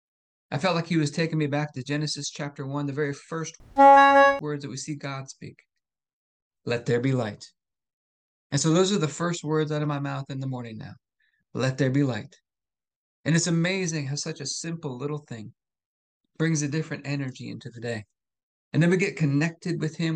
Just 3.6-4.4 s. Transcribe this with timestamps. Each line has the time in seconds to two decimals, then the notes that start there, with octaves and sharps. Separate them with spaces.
3.78 C#4
3.96 C#5
4.15 C#5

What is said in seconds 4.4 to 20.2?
words that we see God speak. Let there be light. And so those are the first words out of my mouth in the morning now. Let there be light. And it's amazing how such a simple little thing brings a different energy into the day. And then we get connected with Him.